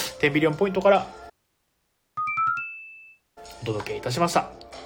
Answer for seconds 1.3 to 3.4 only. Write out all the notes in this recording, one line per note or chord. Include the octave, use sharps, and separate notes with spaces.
D#6
D7
E6
F6
E7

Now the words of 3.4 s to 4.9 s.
お届けいたしました。